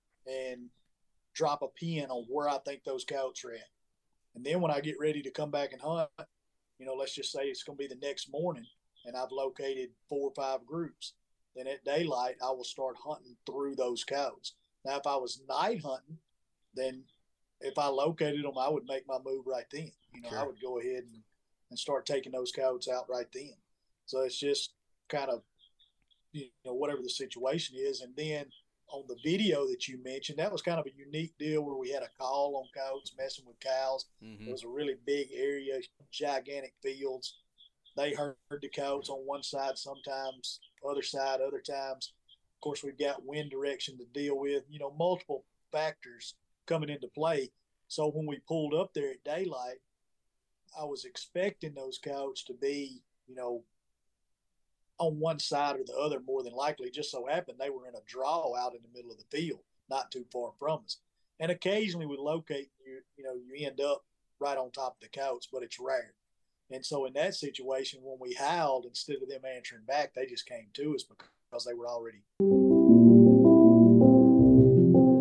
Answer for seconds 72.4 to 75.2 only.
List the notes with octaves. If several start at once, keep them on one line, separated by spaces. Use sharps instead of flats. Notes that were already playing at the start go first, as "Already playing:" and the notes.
Already playing: G3
C4
E4
A#2
G3
C4
E4
A#2
G3
C4
E4
C2
C3
F3
C4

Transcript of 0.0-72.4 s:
and drop a pin on where I think those coyotes are at. And then when I get ready to come back and hunt, you know, let's just say it's going to be the next morning and I've located four or five groups, then at daylight, I will start hunting through those coyotes. Now, if I was night hunting, then if I located them, I would make my move right then. You know, I would go ahead and, and start taking those coyotes out right then. So it's just kind of, you know, whatever the situation is. And then on the video that you mentioned, that was kind of a unique deal where we had a call on coyotes messing with cows. Mhm. It was a really big area, gigantic fields. They heard the coyotes on one side sometimes, other side other times. Of course, we've got wind direction to deal with. You know, multiple factors coming into play. So when we pulled up there at daylight, I was expecting those coyotes to be, you know, on one side or the other more than likely. Just so happened they were in a draw out in the middle of the field, not too far from us. And occasionally we locate you, you know, you end up right on top of the coyotes, but it's rare. And so in that situation, when we howled, instead of them answering back, they just came to us because they were already